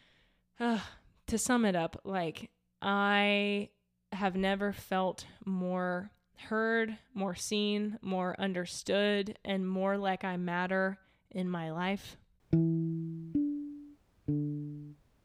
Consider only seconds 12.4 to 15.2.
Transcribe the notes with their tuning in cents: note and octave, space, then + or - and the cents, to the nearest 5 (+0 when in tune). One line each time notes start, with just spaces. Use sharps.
E3 -10
D4 -15
D3 +5